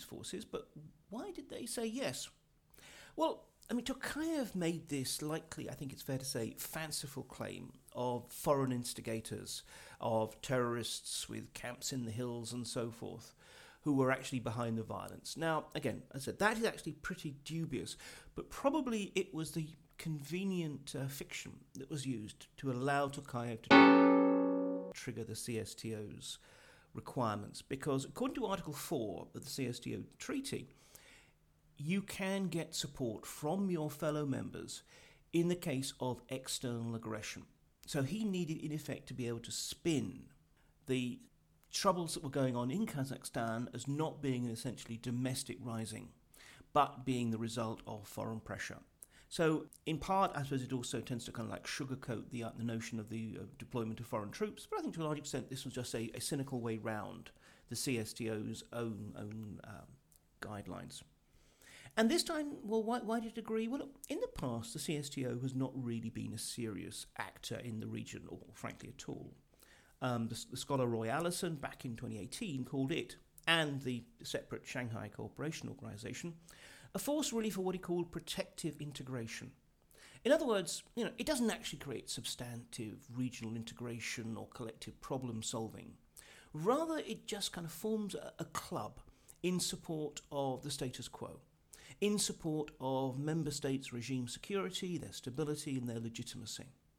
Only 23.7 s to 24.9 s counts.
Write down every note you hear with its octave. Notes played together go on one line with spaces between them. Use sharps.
F#3 B3 C#4 G4 A4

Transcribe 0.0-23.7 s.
forces, but why did they say yes? Well, I mean, Tokayev made this likely, I think it's fair to say, fanciful claim of foreign instigators, of terrorists with camps in the hills and so forth, who were actually behind the violence. Now, again, as I said, that is actually pretty dubious, but probably it was the convenient uh, fiction that was used to allow Tokayev to